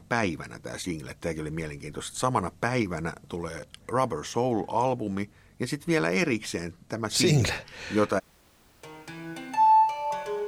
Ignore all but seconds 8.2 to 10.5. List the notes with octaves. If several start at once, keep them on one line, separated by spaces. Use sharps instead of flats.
D#3
E3
C4
A5
D5
F#3
G#3